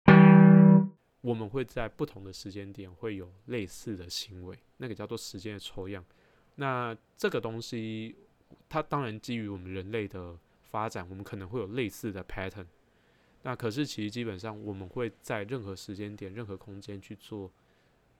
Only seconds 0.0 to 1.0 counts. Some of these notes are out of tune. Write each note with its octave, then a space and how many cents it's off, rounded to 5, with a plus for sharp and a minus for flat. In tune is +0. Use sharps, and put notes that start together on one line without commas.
E3 -40 G3 -20